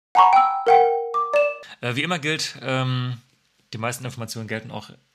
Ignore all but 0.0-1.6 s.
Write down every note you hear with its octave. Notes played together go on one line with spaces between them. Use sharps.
F#5 G#5 A#5 B5 C#6
G5 E6
A#4 F#5 G5
D6
D5 E7